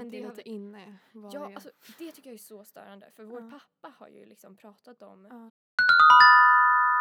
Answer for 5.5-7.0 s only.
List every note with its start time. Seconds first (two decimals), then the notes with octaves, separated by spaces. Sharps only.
5.79 F#6
5.89 F6
6.00 D#6
6.10 B5
6.20 A6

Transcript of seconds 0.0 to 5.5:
Men att det det är lite inne. Vad Ja, är- alltså, det tycker jag är så störande. För vår Ja. pappa har ju liksom pratat om